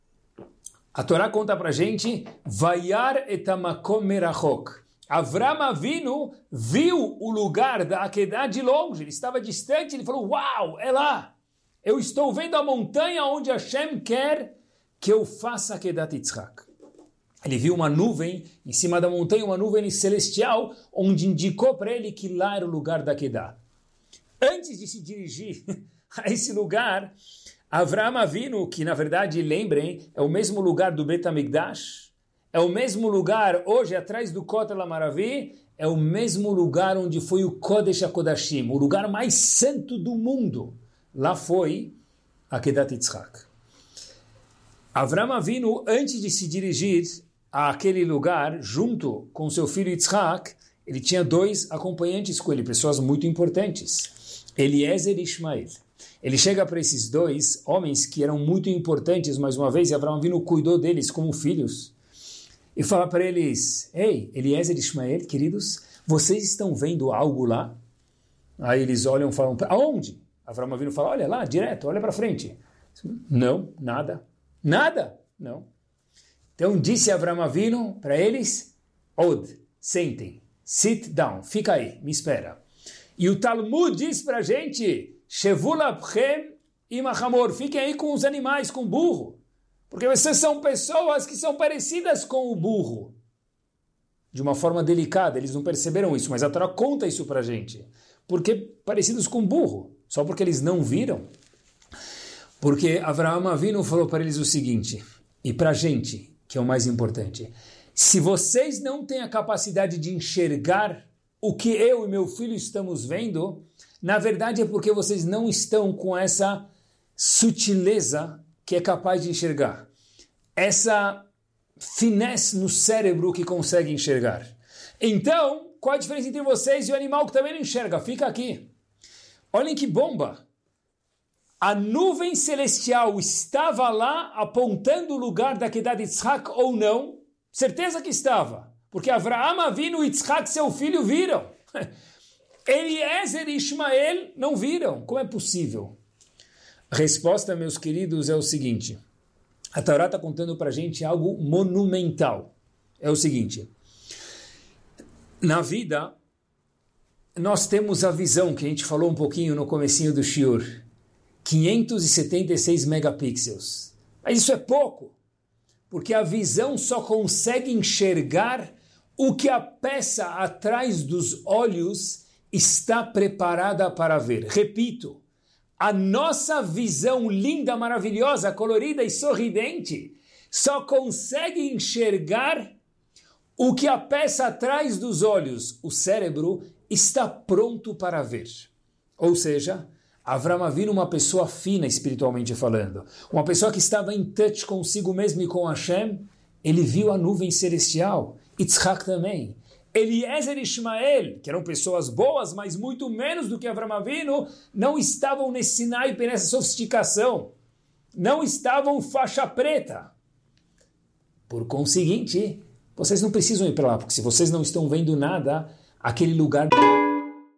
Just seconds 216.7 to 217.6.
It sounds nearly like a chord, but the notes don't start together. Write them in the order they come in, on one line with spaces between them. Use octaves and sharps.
B4 D4 G#4